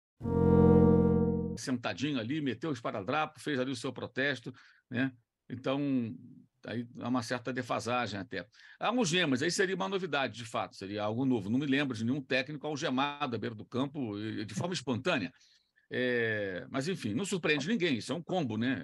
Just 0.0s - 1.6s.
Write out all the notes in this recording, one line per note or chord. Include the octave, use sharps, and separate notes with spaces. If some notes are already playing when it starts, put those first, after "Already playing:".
F1 A#3